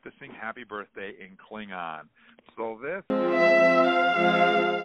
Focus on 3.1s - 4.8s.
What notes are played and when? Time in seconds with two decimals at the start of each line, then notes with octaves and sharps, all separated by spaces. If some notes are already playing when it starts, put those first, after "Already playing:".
Already playing: F3 G#3 C4
3.30 E5
3.58 F3 C4
3.87 F5
4.14 F3 G#3 C4